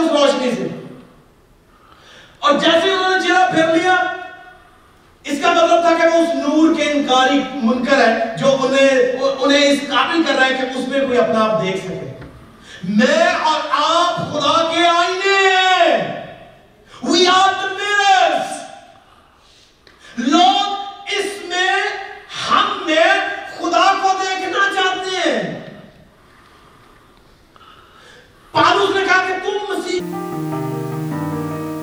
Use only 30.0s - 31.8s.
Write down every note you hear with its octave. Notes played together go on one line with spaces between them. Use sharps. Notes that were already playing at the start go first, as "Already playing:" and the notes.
Already playing: F3 D#4
G4
D#3
C3
A#3
D#3
G2
A#3
D#4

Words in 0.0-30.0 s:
اس روشنی سے۔ اور جیسے انہوں نے چہرہ پھیر لیا کا مطلب نور کے انکاری منکر ہے جو انہیں انہیں اس قابل کر رہا ہے کہ اس میں کوئی اپنا آپ دیکھ سکے میں اور آپ خدا کے آئینے ہیں۔ لوگ اس میں ہم میں خدا کو دیکھنا چاہتے ہیں۔ پالوس نے کہا کہ تم مسیح